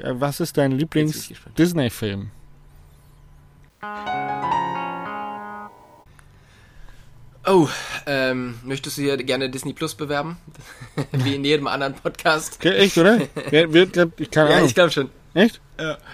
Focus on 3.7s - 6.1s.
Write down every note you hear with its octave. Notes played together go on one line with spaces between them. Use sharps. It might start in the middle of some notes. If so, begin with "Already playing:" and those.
G#3
F#5
C#3
G#5
F3 B5
A#5
C#4
G#3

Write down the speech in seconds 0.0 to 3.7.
Äh, was ist dein. Lieblings-Disney-Film?